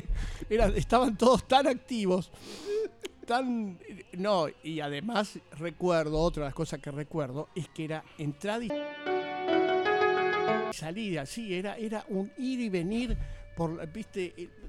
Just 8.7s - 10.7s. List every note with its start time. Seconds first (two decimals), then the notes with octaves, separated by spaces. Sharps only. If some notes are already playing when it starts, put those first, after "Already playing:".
Already playing: D4
9.06 F#4
9.48 E4
9.53 F#4
9.68 F#4
9.85 G#4
10.01 G#4
10.17 F#4
10.33 G#4
10.48 A3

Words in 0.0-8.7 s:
Era- estaban todos tan activos, tan, no, y además recuerdo, otra de las cosas que recuerdo, es que era entrada y